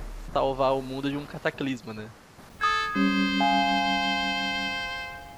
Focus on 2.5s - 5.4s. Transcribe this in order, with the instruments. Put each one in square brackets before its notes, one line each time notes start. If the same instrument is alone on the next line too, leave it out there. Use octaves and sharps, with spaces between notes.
[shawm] A4 [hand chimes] D#6 G#6
[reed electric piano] G3 C#4 [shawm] C5
[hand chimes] F5 G#5